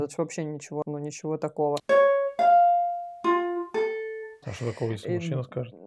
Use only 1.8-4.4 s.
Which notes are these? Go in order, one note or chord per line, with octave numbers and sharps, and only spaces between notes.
C#5
F5
F4
A4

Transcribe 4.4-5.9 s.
А что такого, если и, мужчина скажет?